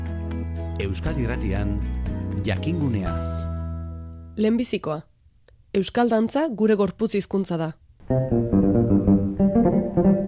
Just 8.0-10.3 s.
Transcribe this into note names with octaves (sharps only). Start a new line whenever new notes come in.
C3
A#2
G2
G2
A#2
G2
G2
G3
A#3
F3
G3
F3
G3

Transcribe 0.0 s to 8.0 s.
Euskal Irratian, Jakingunea. Lehenbizikoa, Euskal Dantza gure gorputz hizkuntza da.